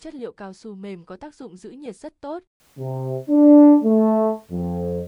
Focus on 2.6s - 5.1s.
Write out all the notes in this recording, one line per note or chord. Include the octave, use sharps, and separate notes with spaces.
C3
D4
A3
F2